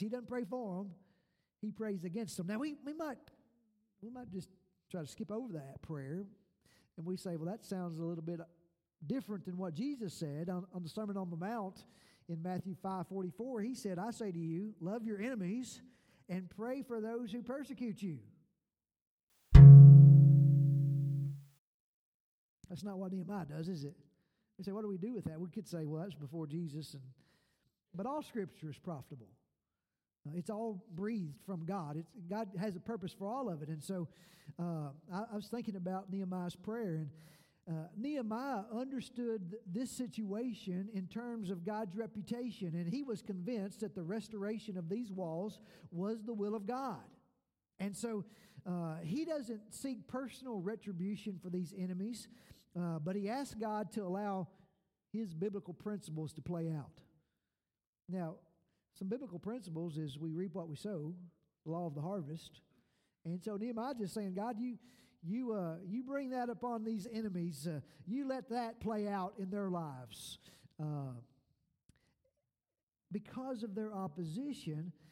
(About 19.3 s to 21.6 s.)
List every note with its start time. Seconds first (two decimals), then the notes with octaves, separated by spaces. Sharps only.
19.55 C#3 E3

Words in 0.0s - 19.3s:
He doesn't pray for them, he prays against them. Now, we, we, might, we might just try to skip over that prayer, and we say, well, that sounds a little bit different than what Jesus said on, on the Sermon on the Mount in Matthew 5 44. He said, I say to you, love your enemies and pray for those who persecute you.